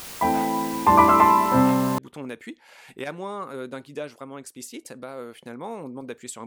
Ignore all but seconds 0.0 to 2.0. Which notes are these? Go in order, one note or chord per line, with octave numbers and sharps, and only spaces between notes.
E3 A3 C4 G5 B5
A2 G3 D4 A5 C6
B5 D6
C6 E6
A5 C6
C3 G3 C4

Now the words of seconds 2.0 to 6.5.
bouton on appuie. Et à moins euh, d'un guidage vraiment explicite, bah, finalement, on demande d'appuyer sur un